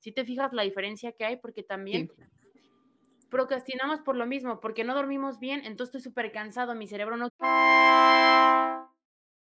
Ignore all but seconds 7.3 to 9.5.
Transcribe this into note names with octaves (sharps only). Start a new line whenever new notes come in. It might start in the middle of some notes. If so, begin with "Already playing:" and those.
C4 E4 C6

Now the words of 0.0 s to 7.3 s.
Si te fijas la diferencia que hay, porque también procrastinamos por lo mismo, porque no dormimos bien, entonces estoy súper cansado, mi cerebro no